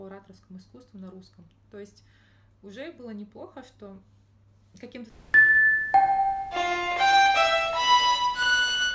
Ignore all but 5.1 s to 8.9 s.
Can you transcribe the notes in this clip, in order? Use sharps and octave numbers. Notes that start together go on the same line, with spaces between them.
A6
G5
F4
G5
E5
B5
F#6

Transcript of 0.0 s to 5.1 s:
ораторскому искусству на русском. То есть уже было неплохо, что каким-то